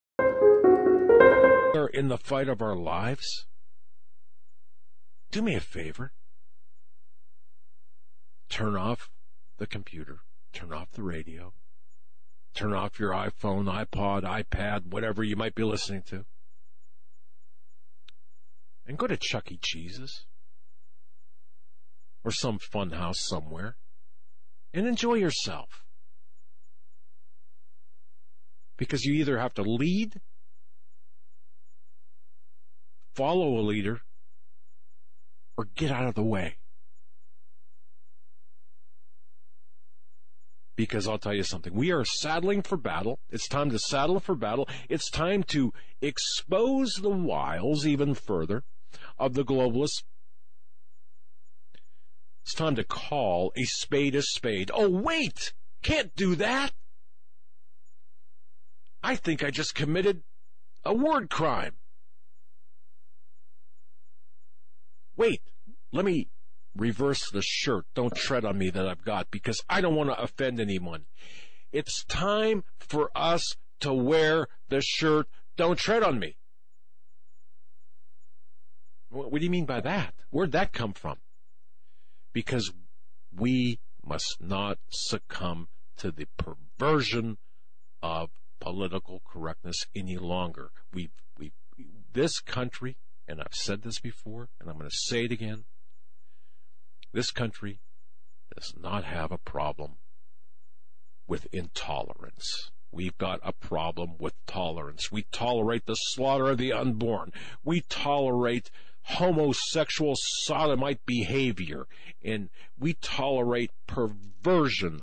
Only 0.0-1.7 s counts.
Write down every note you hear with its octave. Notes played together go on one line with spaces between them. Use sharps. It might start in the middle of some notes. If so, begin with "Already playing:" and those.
C5
G#4
F#4
F#4
A#4
C5
C5
C5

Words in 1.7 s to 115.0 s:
are in the fight of our lives, do me a favor. Turn off the computer, turn off the radio, turn off your iPhone, iPod, iPad, whatever you might be listening to, and go to Chuck E. Cheese's or some fun house somewhere and enjoy yourself. Because you either have to lead, follow a leader, or get out of the way. Because I'll tell you something, we are saddling for battle. It's time to saddle for battle. It's time to expose the wiles even further of the globalists. It's time to call a spade a spade. Oh wait! Can't do that! I think I just committed a word crime. Wait, let me reverse the shirt. Don't tread on me that I've got because I don't want to offend anyone. It's time for us to wear the shirt. Don't tread on me. What, do you mean by that? Where'd that come from? Because we must not succumb to the perversion of political correctness any longer. We've, we this country, and I've said this before, and I'm going to say it again, this country does not have a problem with intolerance. We've got a problem with tolerance. We tolerate the slaughter of the unborn. We tolerate homosexual sodomite behavior and we tolerate perversion